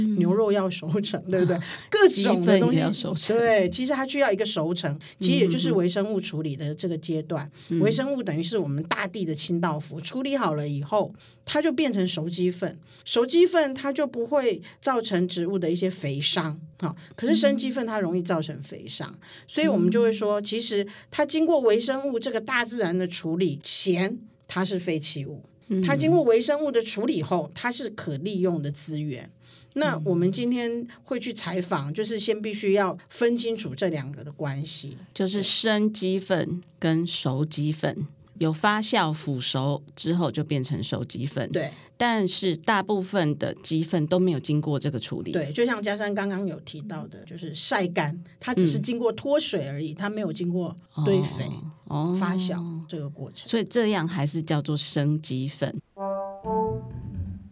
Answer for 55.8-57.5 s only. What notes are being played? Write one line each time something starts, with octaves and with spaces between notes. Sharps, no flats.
G3
F#3 A3
B2
B2
G2
F#2
G2